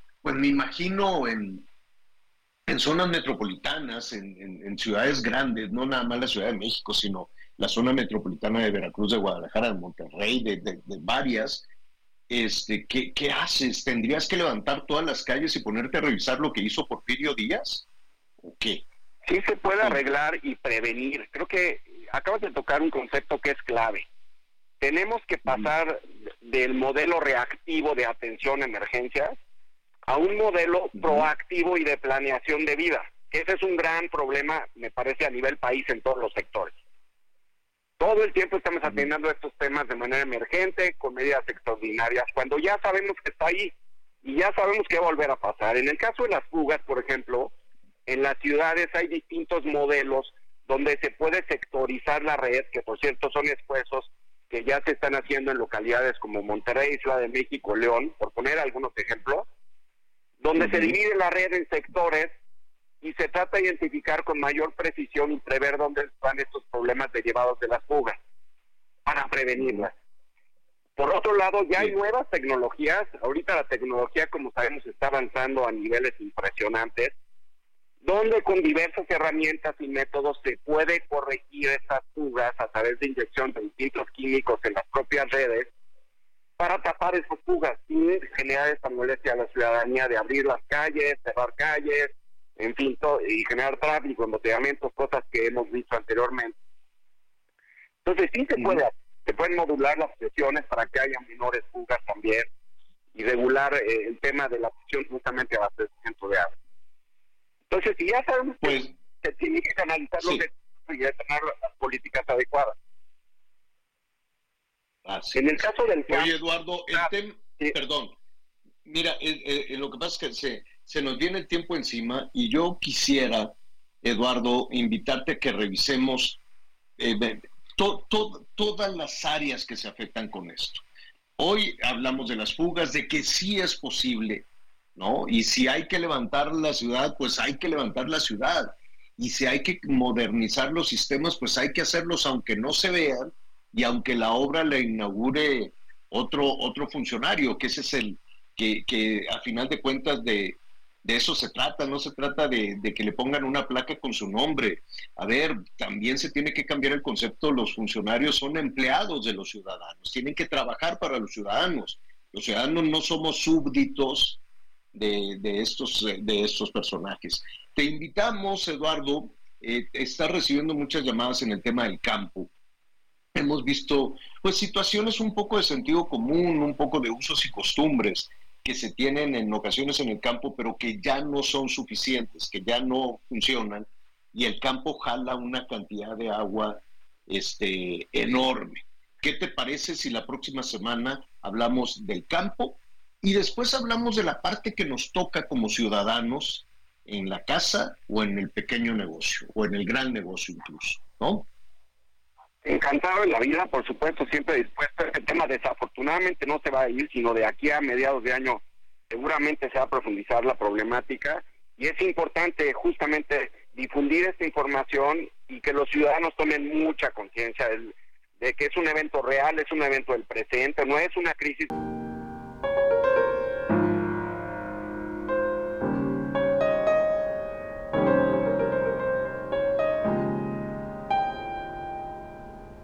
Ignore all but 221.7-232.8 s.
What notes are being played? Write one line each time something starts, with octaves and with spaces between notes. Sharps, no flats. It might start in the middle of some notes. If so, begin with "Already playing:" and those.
Already playing: F1 D#2 D#3 A#3 G5
C#5
C#5
A#4
C5
A#4
G#1 G#2 F3
C5
D#2 C#3 G3 A#3 C#4
C#5
D#5
D#5
F1 D#2 D#3 G3 C#4 C#5
C5
C#5
A#4
A#4
C5
A#4
C5
C5
C#5
D#5
D#2 C#3 F3 G#3
G5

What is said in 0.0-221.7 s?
pues me imagino en, en zonas metropolitanas, en, ciudades grandes, no nada más la Ciudad de México, sino la zona metropolitana de Veracruz, de Guadalajara, de Monterrey, de, de varias, este, ¿qué, ¿qué, haces? ¿Tendrías que levantar todas las calles y ponerte a revisar lo que hizo Porfirio Díaz? ¿O qué? Sí se puede arreglar y prevenir. Creo que acabas de tocar un concepto que es clave. Tenemos que pasar del modelo reactivo de atención a emergencias a un modelo proactivo y de planeación de vida. Ese es un gran problema, me parece, a nivel país en todos los sectores. Todo el tiempo estamos atendiendo estos temas de manera emergente, con medidas extraordinarias, cuando ya sabemos que está ahí y ya sabemos que va a volver a pasar. En el caso de las fugas, por ejemplo, en las ciudades hay distintos modelos donde se puede sectorizar la red, que por cierto son esfuerzos que ya se están haciendo en localidades como Monterrey, Ciudad de México, León, por poner algunos ejemplos, donde se divide la red en sectores y se trata de identificar con mayor precisión y prever dónde están estos problemas derivados de las fugas para prevenirlas. Por otro lado, ya hay nuevas tecnologías. Ahorita la tecnología, como sabemos, está avanzando a niveles impresionantes, donde con diversas herramientas y métodos se puede corregir estas fugas a través de inyección de distintos químicos en las propias redes para tapar esas fugas sin generar esta molestia a la ciudadanía de abrir las calles, cerrar calles, en fin, y generar tráfico, embotellamientos, cosas que hemos visto anteriormente. Entonces sí se puede, se pueden modular las presiones para que haya menores fugas también y regular eh, el tema de la presión justamente a abastecimiento de agua. Entonces, si ya sabemos que pues, se tiene que canalizar los y tener las políticas adecuadas. en el caso del Oye, Eduardo, el tema, perdón, mira, lo que pasa es que se, se nos viene el tiempo encima y yo quisiera, Eduardo, invitarte a que revisemos eh, todas las áreas que se afectan con esto. Hoy hablamos de las fugas, de que sí es posible, ¿no? Y si hay que levantar la ciudad, pues hay que levantar la ciudad. Y si hay que modernizar los sistemas, pues hay que hacerlos aunque no se vean y aunque la obra la inaugure otro, otro funcionario, que ese es el que, que a final de cuentas de, de eso se trata, no se trata de, que le pongan una placa con su nombre. A ver, también se tiene que cambiar el concepto, los funcionarios son empleados de los ciudadanos, tienen que trabajar para los ciudadanos. Los ciudadanos no somos súbditos de, estos, de estos personajes. Te invitamos, Eduardo, eh, estás recibiendo muchas llamadas en el tema del campo. Hemos visto pues situaciones un poco de sentido común, un poco de usos y costumbres se tienen en ocasiones en el campo, pero que ya no son suficientes, que ya no funcionan, y el campo jala una cantidad de agua este, enorme. ¿Qué te parece si la próxima semana hablamos del campo y después hablamos de la parte que nos toca como ciudadanos en la casa o en el pequeño negocio o en el gran negocio incluso, ¿no? Encantado de la vida, por supuesto, siempre dispuesto. El tema desafortunadamente no se va a ir, sino de aquí a mediados de año seguramente se va a profundizar la problemática y es importante justamente difundir esta información y que los ciudadanos tomen mucha conciencia de que es un evento real, es un evento del presente, no es una crisis